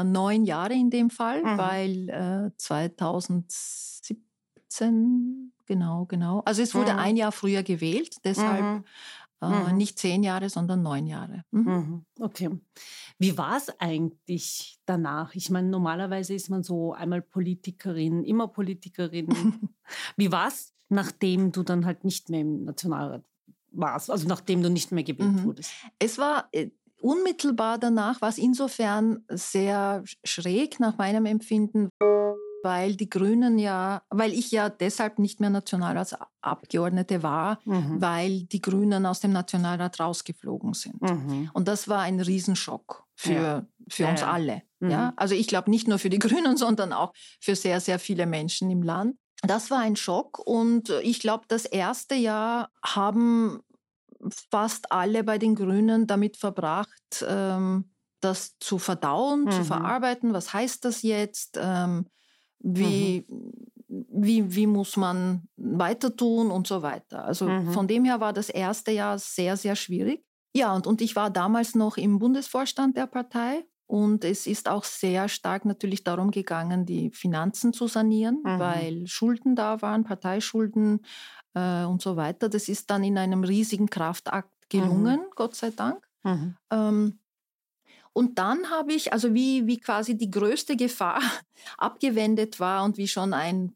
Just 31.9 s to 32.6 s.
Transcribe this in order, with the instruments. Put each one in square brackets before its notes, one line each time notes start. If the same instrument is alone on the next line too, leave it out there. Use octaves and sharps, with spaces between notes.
[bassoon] G#3 [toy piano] G#4